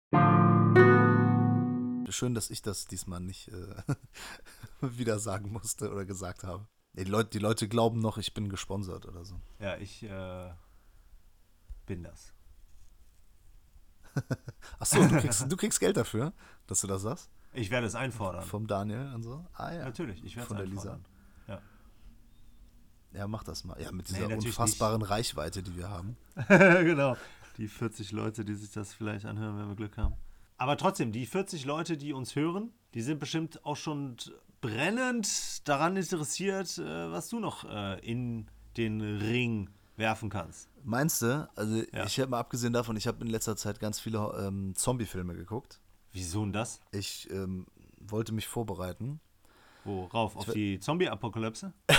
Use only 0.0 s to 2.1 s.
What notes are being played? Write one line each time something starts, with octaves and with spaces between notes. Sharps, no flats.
A2 D3 F3 F4 F5
B3 F#4